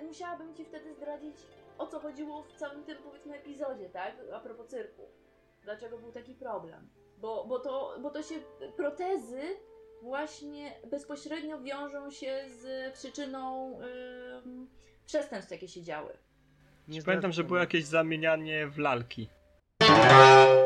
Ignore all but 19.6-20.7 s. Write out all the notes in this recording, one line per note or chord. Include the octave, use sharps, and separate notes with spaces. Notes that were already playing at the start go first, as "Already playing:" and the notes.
A3
G2
A2
B2
C3